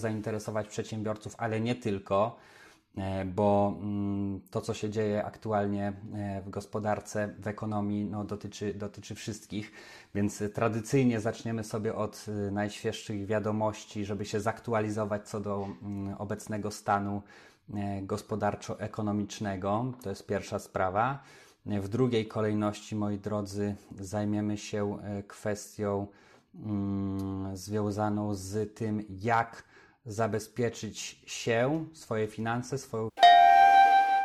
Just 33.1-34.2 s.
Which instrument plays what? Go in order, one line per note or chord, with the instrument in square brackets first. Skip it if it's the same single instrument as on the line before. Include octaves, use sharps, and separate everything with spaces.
[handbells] F5 [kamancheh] G5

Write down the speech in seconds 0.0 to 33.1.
zainteresować przedsiębiorców, ale nie tylko. E, bo mm, to, co się dzieje aktualnie e, w gospodarce, w ekonomii, no, dotyczy, dotyczy wszystkich. Więc tradycyjnie zaczniemy sobie od e, najświeższych wiadomości, żeby się zaktualizować co do mm, obecnego stanu gospodarczo-ekonomicznego. To jest pierwsza sprawa. W drugiej kolejności, moi drodzy, zajmiemy się kwestią mm, związaną z tym, jak zabezpieczyć się, swoje finanse, swoją